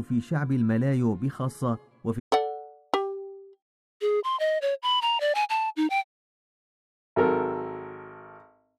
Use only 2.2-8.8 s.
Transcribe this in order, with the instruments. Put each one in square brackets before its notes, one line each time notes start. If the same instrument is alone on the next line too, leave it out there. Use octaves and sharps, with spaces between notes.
[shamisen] A4 D5 F#5
G4
[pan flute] G#4
C6
D#5
C#5
B5
A#5
D5
G#5
A5
D#4
G5
[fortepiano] G#1 F#3 A4 A#4